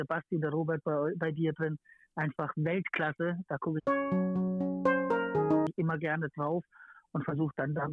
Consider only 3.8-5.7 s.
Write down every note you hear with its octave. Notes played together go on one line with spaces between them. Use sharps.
C#4 C#5
F#3
F#3
C#4
C#4 C5
A#3 A#4
D#3 G#4
D#4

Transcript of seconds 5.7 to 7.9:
ich immer gerne drauf und versuche dann da ein